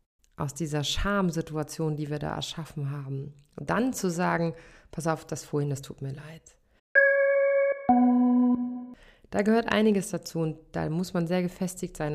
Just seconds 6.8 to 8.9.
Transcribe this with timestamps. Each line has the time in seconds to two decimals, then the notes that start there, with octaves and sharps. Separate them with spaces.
6.95 C#5
7.89 B3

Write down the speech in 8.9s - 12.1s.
Da gehört einiges dazu und da muss man sehr gefestigt sein.